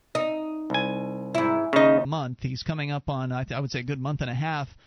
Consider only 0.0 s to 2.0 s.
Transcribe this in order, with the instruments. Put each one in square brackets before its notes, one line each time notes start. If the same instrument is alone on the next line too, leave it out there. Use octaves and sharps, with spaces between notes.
[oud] D#4
[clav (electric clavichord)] C2 G#5
[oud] G#2 E4
[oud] D#2 D#5 [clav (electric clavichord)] C#3 D#4